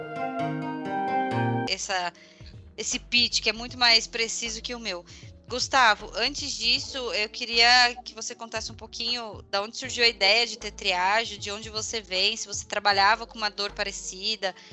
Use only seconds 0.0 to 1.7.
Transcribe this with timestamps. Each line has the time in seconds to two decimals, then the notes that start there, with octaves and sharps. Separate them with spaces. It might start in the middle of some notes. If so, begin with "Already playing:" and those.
Already playing: D#3 F5
0.16 C4
0.39 D#3
0.62 D#4
0.84 G3 G5
1.08 C4
1.31 A#2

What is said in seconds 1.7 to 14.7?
essa, esse pitch que é muito mais preciso que o meu. Gustavo, antes disso, eu queria que você contasse um pouquinho da onde surgiu a ideia de ter triagem, de onde você vem, se você trabalhava com uma dor parecida,